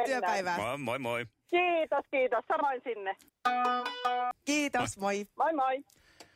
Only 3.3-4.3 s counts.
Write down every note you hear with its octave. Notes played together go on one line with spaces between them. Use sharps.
B3
B4
B4
B3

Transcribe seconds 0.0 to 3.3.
työpäivää. Moi, moi, moi. Kiitos, kiitos. Samoin sinne.